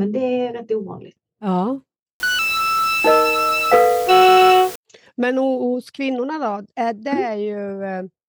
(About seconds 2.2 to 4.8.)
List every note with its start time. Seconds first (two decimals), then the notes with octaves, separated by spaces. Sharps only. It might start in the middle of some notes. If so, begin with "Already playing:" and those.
2.23 F#6
2.39 E6
3.04 D#4 A#4 D#5
3.72 A4 B4 F5
4.09 F#4 E6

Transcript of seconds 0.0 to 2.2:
men det är rätt ovanligt. Ja.